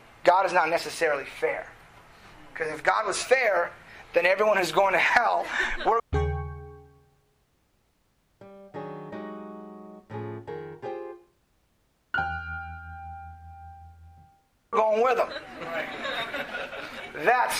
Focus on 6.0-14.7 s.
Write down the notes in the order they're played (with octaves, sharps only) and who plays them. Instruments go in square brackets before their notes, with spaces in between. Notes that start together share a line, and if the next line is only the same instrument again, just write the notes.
[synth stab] D#2 C#3 G#4 G5 C#6
[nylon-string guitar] G3
D#3 F#3 D4 G#4
F#3 G#3 D#4 F#4 G4
A2 F3 C#4 G#4
F2 D#3 G#4 A#4
F4 G4 G#4 B4 C5 G5
[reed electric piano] E2 F#6 [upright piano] G5 F6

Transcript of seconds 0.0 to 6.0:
God is not necessarily fair. Because if God was fair, then everyone who's going to hell, we're